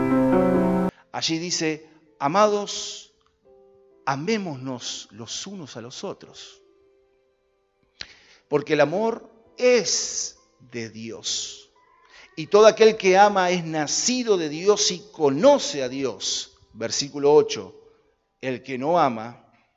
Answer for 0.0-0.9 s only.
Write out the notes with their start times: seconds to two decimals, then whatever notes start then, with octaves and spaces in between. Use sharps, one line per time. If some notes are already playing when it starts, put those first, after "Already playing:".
Already playing: C3 E4
0.11 C4
0.32 F#3
0.54 E4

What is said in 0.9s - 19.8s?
Allí dice, amados, amémonos los unos a los otros. Porque el amor es de Dios. Y todo aquel que ama es nacido de Dios y conoce a Dios. Versículo 8. El que no ama